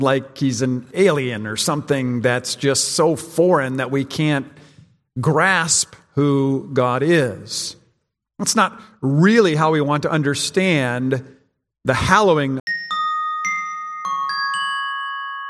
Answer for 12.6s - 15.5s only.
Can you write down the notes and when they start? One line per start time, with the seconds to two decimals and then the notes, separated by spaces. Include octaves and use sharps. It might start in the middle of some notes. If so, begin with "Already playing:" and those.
12.67 A#6
12.91 D#6
13.45 C7
14.05 C#6
14.29 G#6
14.54 F#7